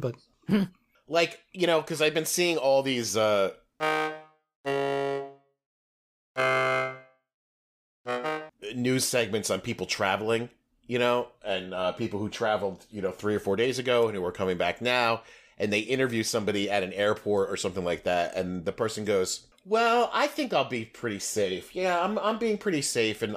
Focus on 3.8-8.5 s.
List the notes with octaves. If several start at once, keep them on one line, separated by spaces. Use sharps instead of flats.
D#3
C#3
C3
B2
D#3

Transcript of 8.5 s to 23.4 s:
news segments on people traveling. You know, and uh, people who traveled, you know, three or four days ago and who are coming back now, and they interview somebody at an airport or something like that, and the person goes, "Well, I think I'll be pretty safe. Yeah, I'm I'm being pretty safe, and